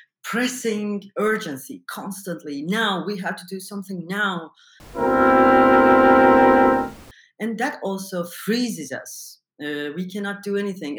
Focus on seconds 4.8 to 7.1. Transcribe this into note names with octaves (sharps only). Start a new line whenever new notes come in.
D2 B2 C4 E4 A#4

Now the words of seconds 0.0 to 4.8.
pressing urgency constantly. Now we have to do something now.